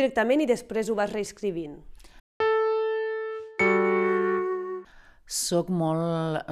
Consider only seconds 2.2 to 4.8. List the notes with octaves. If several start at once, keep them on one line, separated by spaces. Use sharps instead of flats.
A4
G3 F#4 A4 C#7